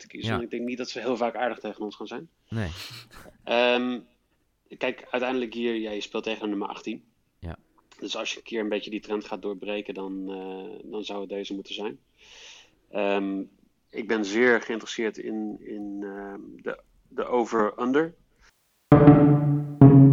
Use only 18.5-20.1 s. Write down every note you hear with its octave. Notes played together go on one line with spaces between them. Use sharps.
D3
D3
C#3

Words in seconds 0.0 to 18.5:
te kiezen. Ja. Ik denk niet dat ze heel vaak aardig tegen ons gaan zijn. Nee. Ehm, kijk, uiteindelijk hier, ja, je speelt tegen nummer 18. Ja. Dus als je een keer een beetje die trend gaat doorbreken, dan, eh, dan zou het deze moeten zijn. Ehm, ik ben zeer geïnteresseerd in, in ehm, de, de over-under.